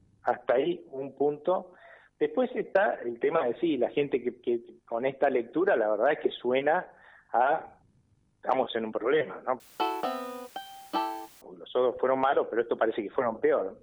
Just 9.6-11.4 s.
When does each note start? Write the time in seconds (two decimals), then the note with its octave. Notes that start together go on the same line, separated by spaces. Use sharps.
9.80 E4 F#4 A4
10.03 B3 C4 E5
10.56 G5
10.93 E4 G4 A4